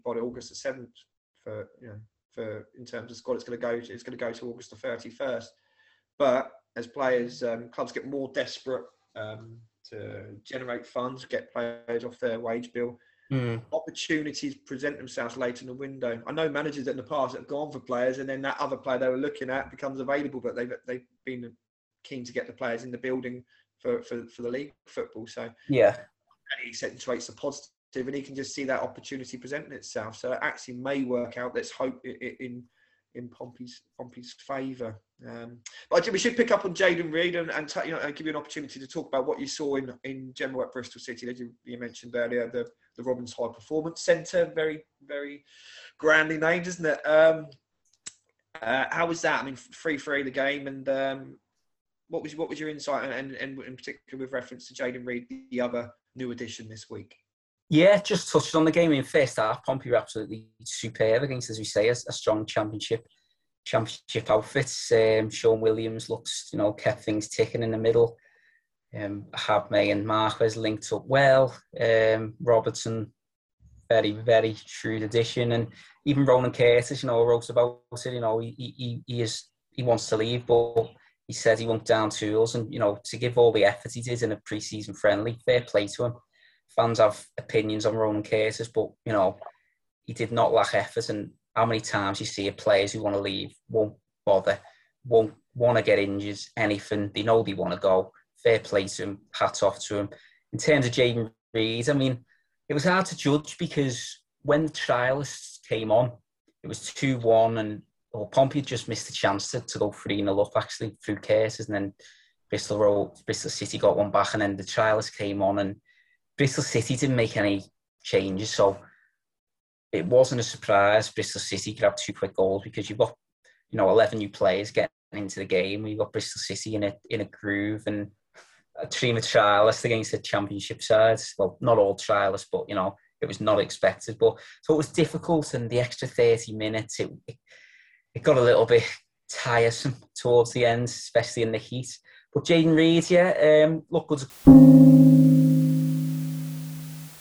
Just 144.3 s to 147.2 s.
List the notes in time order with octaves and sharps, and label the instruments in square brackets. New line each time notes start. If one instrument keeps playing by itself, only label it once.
[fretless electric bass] D#3 C4 C#4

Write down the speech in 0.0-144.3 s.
by August the seventh for you know for in terms of squad. It's going to go. It's going to go to August the thirty first. But as players, um, clubs get more desperate um, to generate funds, get players off their wage bill. Mm. Opportunities present themselves late in the window. I know managers in the past have gone for players, and then that other player they were looking at becomes available, but they've they've been keen to get the players in the building for, for, for the league football. So yeah, he accentuates the positive, and he can just see that opportunity presenting itself. So it actually may work out. Let's hope in in Pompey's Pompey's favour. Um, but we should pick up on Jayden Reid and, and you know give you an opportunity to talk about what you saw in in general at Bristol City. As you, you mentioned earlier, the the Robins High Performance Centre, very very grandly named, isn't it? Um, uh, how was that? I mean, free free the game, and um, what was what was your insight, and, and, in particular with reference to Jayden Reid, the other new addition this week? Yeah, just touched on the game in first half. Pompey were absolutely superb against, as we say, a, a strong championship championship outfits. Um, Shaun Williams looks, you know, kept things ticking in the middle. Um, Ahadme and Marquis linked up well. Um, Robertson very, very shrewd addition. And even Ronan Curtis, you know, wrote about it. You know, he he, he is he wants to leave, but he says he won't down tools. And you know, to give all the effort he did in a pre-season friendly, fair play to him. Fans have opinions on Ronan Curtis, but you know, he did not lack effort. And how many times you see players who want to leave won't bother, won't want to get injured, anything. They know they want to go. Fair play to him. Hats off to him. In terms of Jayden Reid, I mean, it was hard to judge because when the trialists came on, it was 2 1 and well, Pompey just missed a chance to, to go 3 0 up actually through cases and then Bristol Road, Bristol City got one back and then the trialists came on and Bristol City didn't make any changes. So it wasn't a surprise Bristol City have two quick goals because you've got, you know, 11 new players getting into the game. You've got Bristol City in a, in a groove and a team of trialists against the championship sides. Well, not all trialists, but you know, it was not expected. But so it was difficult, and the extra thirty minutes, it it got a little bit tiresome towards the end, especially in the heat. But Jayden Reid, yeah, um, looked good